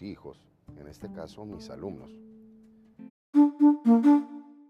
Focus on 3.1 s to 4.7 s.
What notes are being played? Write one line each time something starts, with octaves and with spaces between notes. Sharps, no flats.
D4
D4
A#3
D4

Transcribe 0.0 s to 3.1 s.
hijos, en este caso mis alumnos,